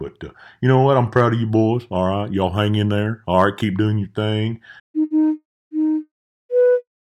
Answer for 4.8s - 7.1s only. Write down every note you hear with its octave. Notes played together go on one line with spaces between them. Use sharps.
D#4
D#4
D#4
B4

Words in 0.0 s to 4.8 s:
But uh, you know what? I'm proud of you boys. All right, y'all hang in there. All right, keep doing your thing.